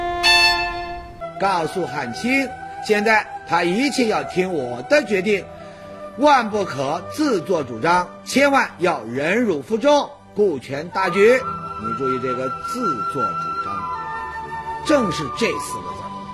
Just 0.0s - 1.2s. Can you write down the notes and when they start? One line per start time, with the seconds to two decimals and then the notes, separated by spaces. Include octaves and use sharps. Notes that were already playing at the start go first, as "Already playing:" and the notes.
Already playing: F4
0.23 A5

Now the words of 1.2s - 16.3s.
告诉汉卿，现在他一切要听我的决定，万不可自作主张，千万要忍辱负重，顾全大局。你注意这个‘自作主张’，正是这四个字，